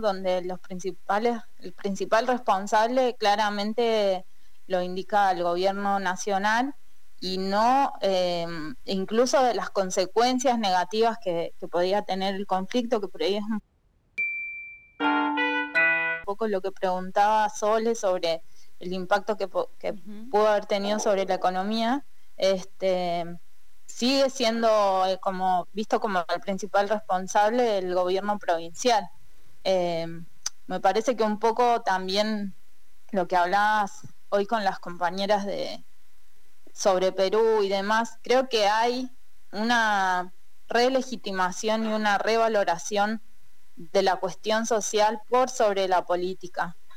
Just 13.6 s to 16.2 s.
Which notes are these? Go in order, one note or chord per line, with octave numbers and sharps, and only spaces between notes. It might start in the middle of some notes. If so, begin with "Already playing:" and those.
D7
G#3 D4 F#4 A#4 A5
B4
E3 F#6 B6 D#7